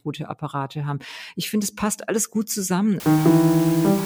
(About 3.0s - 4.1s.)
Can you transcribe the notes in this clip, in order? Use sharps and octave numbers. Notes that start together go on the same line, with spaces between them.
D#3
E3
G3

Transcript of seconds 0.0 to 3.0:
gute Apparate haben. Ich finde, es passt alles gut zusammen.